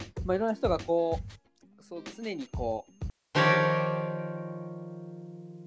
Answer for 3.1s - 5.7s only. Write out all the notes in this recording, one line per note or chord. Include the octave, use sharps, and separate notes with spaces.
D#3 F3 G4 A#4 C#5 D5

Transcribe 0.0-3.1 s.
まあいろんな人がこう、そう常にこう、